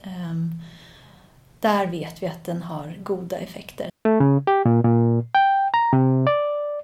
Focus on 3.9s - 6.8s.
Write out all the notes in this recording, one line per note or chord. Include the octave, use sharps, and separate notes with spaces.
A3
C#3
G4
A#2
A#2
G5
A#5
C3
D5